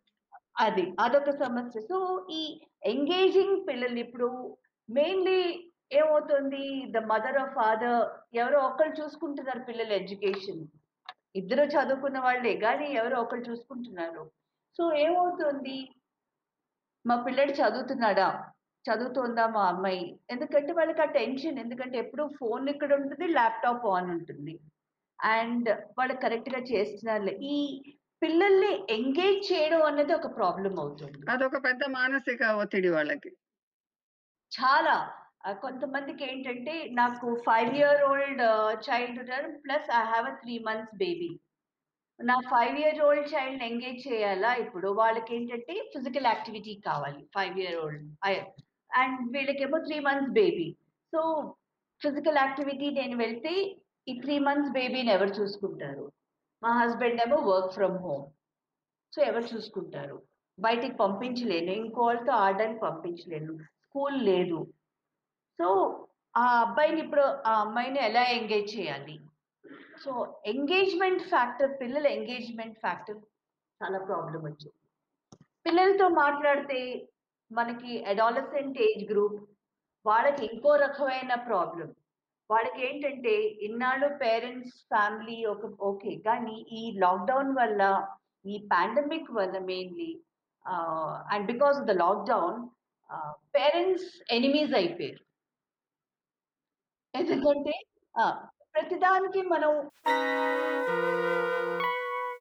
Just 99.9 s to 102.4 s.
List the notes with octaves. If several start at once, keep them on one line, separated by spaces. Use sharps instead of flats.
C#4 D#4 B4 A#5 A#6 B6
F3 A#4
B5 C#6